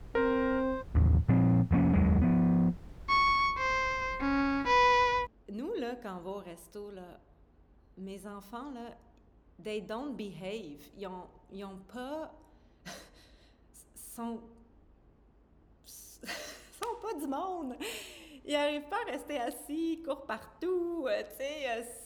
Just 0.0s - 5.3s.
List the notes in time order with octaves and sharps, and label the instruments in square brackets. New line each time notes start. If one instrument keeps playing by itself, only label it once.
[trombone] C4 [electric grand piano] A#4 [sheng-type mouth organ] C5
[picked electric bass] A1 D#2
A#2 F3 C4
F1 F3 A#3 C#4
F1 D#2 F#3 G#3
F3 B3
[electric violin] C#6
C5
C#4
B4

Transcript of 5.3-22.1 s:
nous, là, quand on va au resto, là, mes enfants, là, they don't behave. Ils ont, ils ont pas... sont sont pas du monde. Ils n'arrivent pas à rester assis, ils courent partout, euh, tu sais,